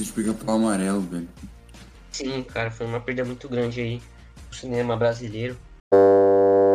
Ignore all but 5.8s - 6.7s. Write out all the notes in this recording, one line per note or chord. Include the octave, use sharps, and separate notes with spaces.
G2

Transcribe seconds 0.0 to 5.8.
Pica Pau Amarelo, velho. Sim, cara, foi uma perda muito grande aí no cinema brasileiro.